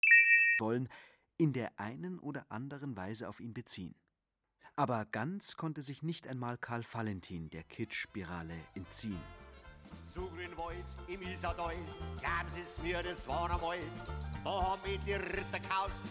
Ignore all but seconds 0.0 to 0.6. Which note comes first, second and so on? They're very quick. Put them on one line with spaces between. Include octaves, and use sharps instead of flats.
E7 D7 A#6